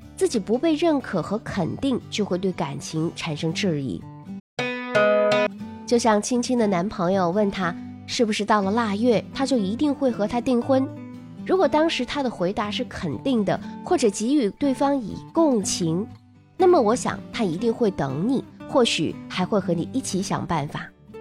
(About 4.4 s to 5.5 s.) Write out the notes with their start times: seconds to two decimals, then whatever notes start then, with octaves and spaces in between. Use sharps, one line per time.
4.59 B3
4.95 G#3
5.32 B3